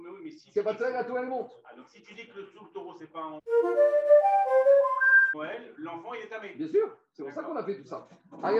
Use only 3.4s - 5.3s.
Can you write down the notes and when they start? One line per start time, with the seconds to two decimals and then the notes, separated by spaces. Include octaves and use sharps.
3.49 A#4
3.63 F4
3.75 D5
4.04 D5
4.23 G5
4.46 C5
4.65 C#5
4.81 C6
5.00 G6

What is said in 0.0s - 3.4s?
s'il n'y a pas de la toile, elle monte. Alors, ah, si tu dis que le sous le taureau, ce n'est pas un